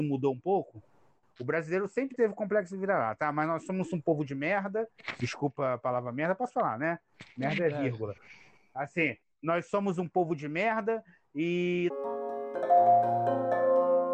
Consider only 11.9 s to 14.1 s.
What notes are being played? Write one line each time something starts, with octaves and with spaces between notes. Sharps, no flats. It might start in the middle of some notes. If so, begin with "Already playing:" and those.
Already playing: C#4 G#4
A#3
G#4
F3 C#5
D#5
F5
A#2
F5
A#2 C#5
C4 C#5
F3 D#5
F3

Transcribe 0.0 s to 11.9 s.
mudou um pouco. O brasileiro sempre teve complexo de vira-lata, tá? mas nós somos um povo de merda. Desculpa a palavra merda, posso falar, né? Merda é vírgula. Assim, nós somos um povo de merda e